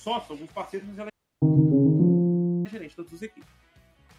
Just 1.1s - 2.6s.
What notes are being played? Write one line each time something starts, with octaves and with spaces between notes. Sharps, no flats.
D#3
D#3
C#3
D#3
F3